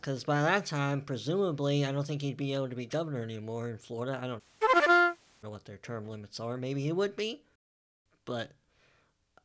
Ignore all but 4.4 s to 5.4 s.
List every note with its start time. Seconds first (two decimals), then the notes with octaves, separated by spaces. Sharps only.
4.61 A4
4.68 C5
4.74 F4
4.81 D5
4.88 F4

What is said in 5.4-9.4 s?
know what their term limits are. Maybe he would be, but